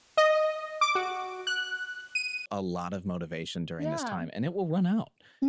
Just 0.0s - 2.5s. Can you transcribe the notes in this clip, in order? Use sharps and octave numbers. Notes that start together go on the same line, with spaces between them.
D#5
D6
F#4
F#6
D#7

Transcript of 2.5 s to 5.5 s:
a lot of motivation during this time, and it will run out Yeah.